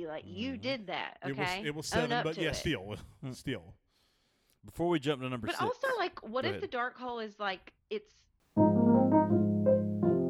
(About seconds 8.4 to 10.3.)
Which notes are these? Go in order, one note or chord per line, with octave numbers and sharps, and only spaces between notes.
G#2 F3 D#4
A#3
A#3
C4
D#4
G#2 F3 F4
C5
F2 C3 F3 F4